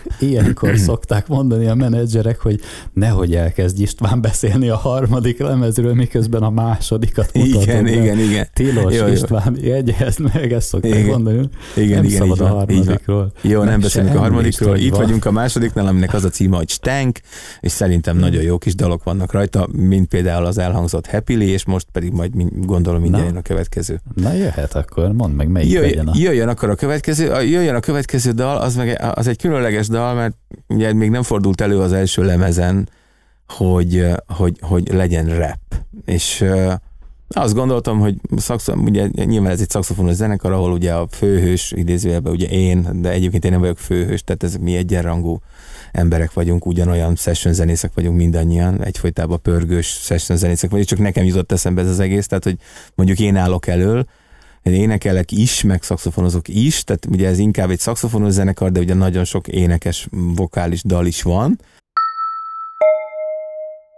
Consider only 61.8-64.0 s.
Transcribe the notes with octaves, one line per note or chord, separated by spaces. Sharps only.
E6
D#5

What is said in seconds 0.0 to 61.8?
Ilyenkor szokták mondani a menedzserek, hogy nehogy elkezdj István beszélni a harmadik lemezről, miközben a másodikat mutatod. Igen, igen, igen. Tilos jó, jó. István, jegyezd meg, ezt szokták igen. mondani. Igen, nem igen, szabad a harmadikról. Jó, nem beszélünk a harmadikról. Itt van. vagyunk a másodiknál, aminek az a címe, hogy Stank, és szerintem hmm. nagyon jó kis dalok vannak rajta, mint például az elhangzott Happily, és most pedig majd gondolom mindjárt a következő. Na jöhet akkor, mondd meg, melyik Jöjj, legyen a... Jöjjön akkor a következő, a, jöjjön a következő dal, az, meg, az egy különleges dal, mert ugye még nem fordult elő az első lemezen, hogy, hogy, hogy legyen rap. És azt gondoltam, hogy szakszom, ugye nyilván ez egy szakszofonos zenekar, ahol ugye a főhős, idézőjelben ugye én, de egyébként én nem vagyok főhős, tehát ez mi egyenrangú emberek vagyunk, ugyanolyan session zenészek vagyunk mindannyian, egyfolytában pörgős session zenészek vagyunk, csak nekem jutott eszembe ez az egész, tehát hogy mondjuk én állok elől, énekelek is, meg szakszofonozok is, tehát ugye ez inkább egy szakszofonos zenekar, de ugye nagyon sok énekes, vokális dal is van,